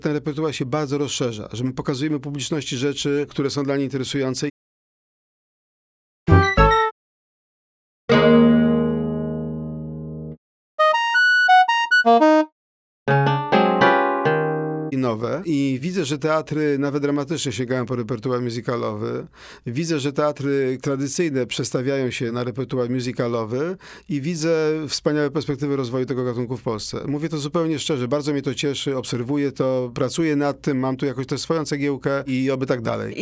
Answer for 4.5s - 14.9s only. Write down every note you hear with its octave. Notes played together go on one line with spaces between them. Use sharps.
F#2 E3 G4
B6
G#1 A4 C#5 E6
A#6
D#2 G#3 A#3
D#5
A#5
F#6
F#5
A#5
F#6
A#3
D#4
C#3 C#4
D4
F#3 G#3 C4 G#4
C#4 F4 G4 B4
D#3